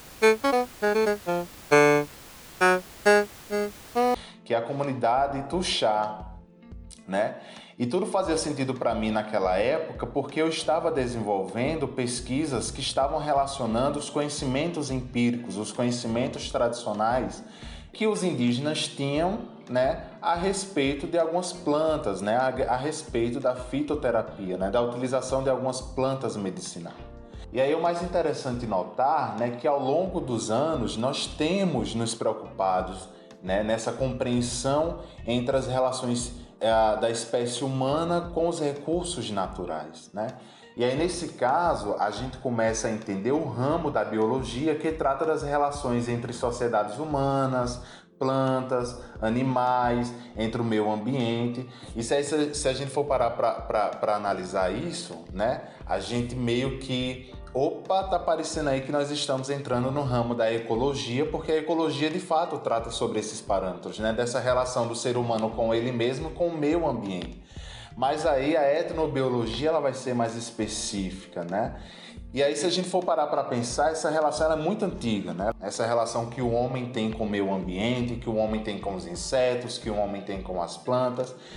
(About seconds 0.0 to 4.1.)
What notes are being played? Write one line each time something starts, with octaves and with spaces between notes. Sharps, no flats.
A3
C#4
B3
G#3
A3
G#3
F3
D3
F#3
G#3
G#3
B3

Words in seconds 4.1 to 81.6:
que é a comunidade Tuxá. Né? E tudo fazia sentido para mim naquela época porque eu estava desenvolvendo pesquisas que estavam relacionando os conhecimentos empíricos, os conhecimentos tradicionais que os indígenas tinham né, a respeito de algumas plantas, né, a, a respeito da fitoterapia, né, da utilização de algumas plantas medicinais. E aí o mais interessante notar né, que ao longo dos anos nós temos nos preocupados né, nessa compreensão entre as relações é, da espécie humana com os recursos naturais. Né? E aí, nesse caso, a gente começa a entender o ramo da biologia que trata das relações entre sociedades humanas, plantas, animais, entre o meio ambiente. E se, se a gente for parar para analisar isso, né, a gente meio que. Opa, tá parecendo aí que nós estamos entrando no ramo da ecologia, porque a ecologia de fato trata sobre esses parâmetros, né, dessa relação do ser humano com ele mesmo, com o meio ambiente. Mas aí a etnobiologia ela vai ser mais específica, né? E aí, se a gente for parar para pensar, essa relação é muito antiga, né? Essa relação que o homem tem com o meio ambiente, que o homem tem com os insetos, que o homem tem com as plantas,